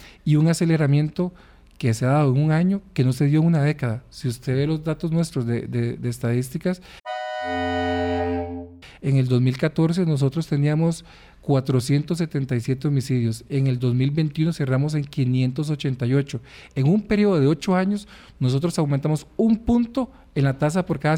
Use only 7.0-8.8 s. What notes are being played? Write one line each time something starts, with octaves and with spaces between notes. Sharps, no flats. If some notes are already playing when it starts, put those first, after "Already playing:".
D#5 F#5 B5
F2